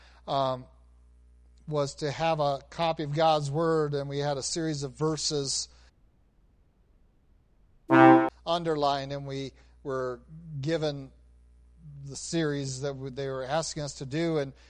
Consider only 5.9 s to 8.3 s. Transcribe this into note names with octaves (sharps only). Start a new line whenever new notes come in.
C3 E4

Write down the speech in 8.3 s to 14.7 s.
underlined, and we were given the series that they were asking us to do, and